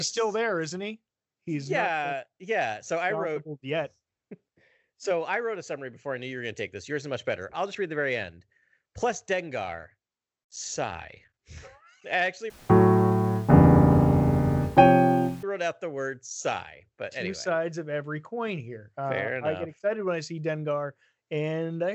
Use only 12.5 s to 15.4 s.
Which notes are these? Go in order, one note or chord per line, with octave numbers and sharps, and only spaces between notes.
A2 F#3
F#1 E2 G2
C3 F3 C#5 G5 D#7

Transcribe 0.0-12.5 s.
he's still there, isn't he? He's Yeah, yeah. So I wrote yet. So I wrote a summary before I knew you were going to take this. Yours is much better. I'll just read the very end. Plus Dengar, sigh. I actually